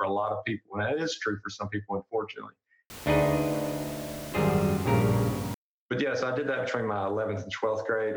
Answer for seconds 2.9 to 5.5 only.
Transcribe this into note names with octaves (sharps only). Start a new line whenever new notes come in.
D2 D4 D#4 G#4 B4 D#5
G#1 F#2 G3 G#4 C5
A#1 G2 C#3 A#4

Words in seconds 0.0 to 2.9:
a lot of people. And that is true for some people, unfortunately.